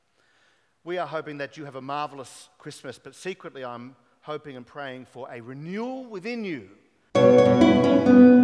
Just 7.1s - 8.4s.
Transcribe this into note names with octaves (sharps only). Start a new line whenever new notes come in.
B2 C#5
C#5
B2
E4
B2
C#4
B2 B3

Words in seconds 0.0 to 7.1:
We are hoping that you have a marvelous Christmas, but secretly I'm hoping and praying for a renewal within you